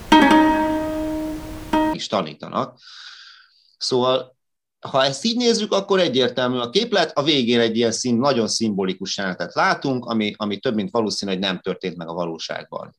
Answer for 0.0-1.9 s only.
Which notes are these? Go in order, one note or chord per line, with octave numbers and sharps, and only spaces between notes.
D#4
C#4
D#4
D#4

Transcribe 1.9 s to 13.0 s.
is tanítanak. Szóval ha ezt így nézzük, akkor egyértelmű a képlet, a végén egy ilyen szín, nagyon szimbolikus jelenetet látunk, ami, ami több mint valószínű, hogy nem történt meg a valóságban.